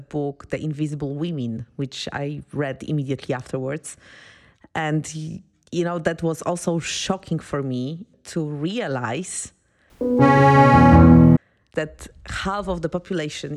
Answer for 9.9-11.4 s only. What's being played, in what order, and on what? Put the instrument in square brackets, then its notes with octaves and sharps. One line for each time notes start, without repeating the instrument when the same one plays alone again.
[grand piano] B3
[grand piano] C#3 [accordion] C#4
[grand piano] C#3
B2
E2
E2
B2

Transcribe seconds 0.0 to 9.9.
book, The Invisible Women, which I read immediately afterwards. And, you know, that was also shocking for me to realize